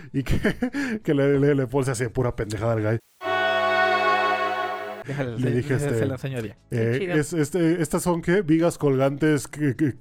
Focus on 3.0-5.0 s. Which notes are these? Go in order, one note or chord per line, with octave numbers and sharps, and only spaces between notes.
G#2 F#4 E5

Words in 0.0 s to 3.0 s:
Y que, que le, le, le puse así de pura pendejada al guy.